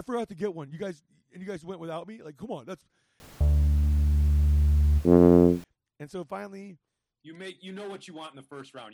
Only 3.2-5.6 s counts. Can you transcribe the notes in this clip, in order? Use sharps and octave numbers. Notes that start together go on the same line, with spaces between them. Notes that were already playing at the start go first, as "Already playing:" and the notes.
D2
F2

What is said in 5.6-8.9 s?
And so finally, You make you know what you want in the first round.